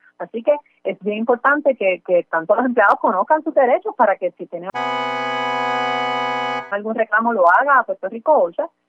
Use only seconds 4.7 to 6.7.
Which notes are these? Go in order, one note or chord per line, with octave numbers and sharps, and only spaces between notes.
C3 B3 F#5 G#5 B5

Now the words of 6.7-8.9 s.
algún reclamo lo haga a Puerto Rico OSHA